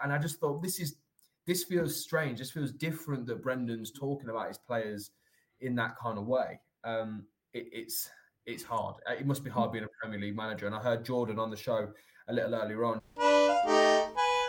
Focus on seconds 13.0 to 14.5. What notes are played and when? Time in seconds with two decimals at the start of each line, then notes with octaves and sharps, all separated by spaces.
13.19 D4 B4
13.48 F5
13.66 A3 D#4 G4
14.17 B4 G#5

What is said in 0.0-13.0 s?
and I just thought this is this feels strange. This feels different that Brendan's talking about his players in that kind of way. Um, it, it's it's hard. It must be hard being a Premier League manager. And I heard Jordan on the show a little earlier on.